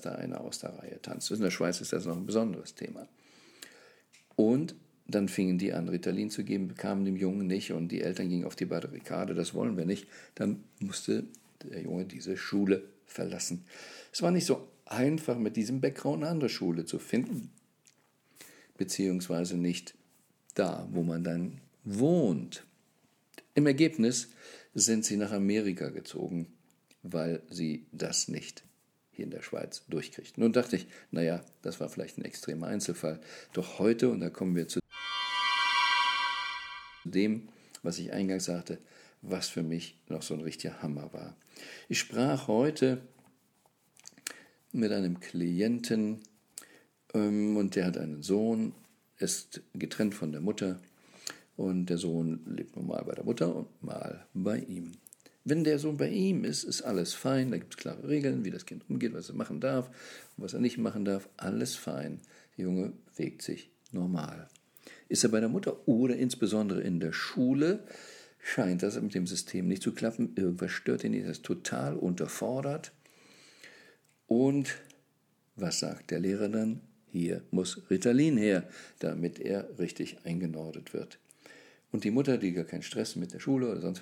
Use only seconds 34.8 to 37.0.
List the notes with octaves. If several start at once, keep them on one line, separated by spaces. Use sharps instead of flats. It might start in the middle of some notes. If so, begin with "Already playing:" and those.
B5 C#6 D6 F6 G6